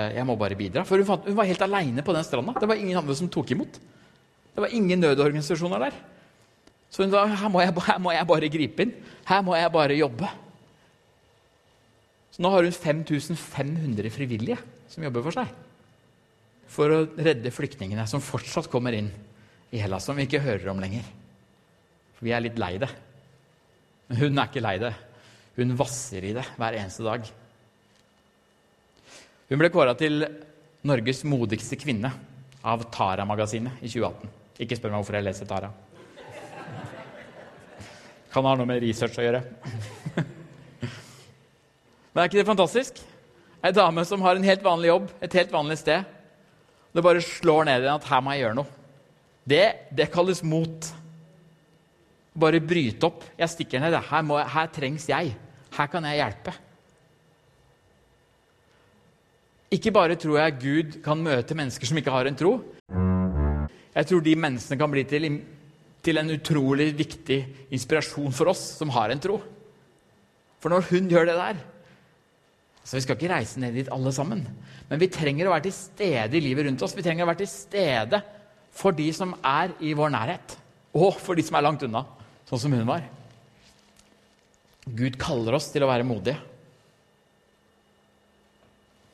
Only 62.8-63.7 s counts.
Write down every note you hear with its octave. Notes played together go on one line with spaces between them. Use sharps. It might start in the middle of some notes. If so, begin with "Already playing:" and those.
F#2
D2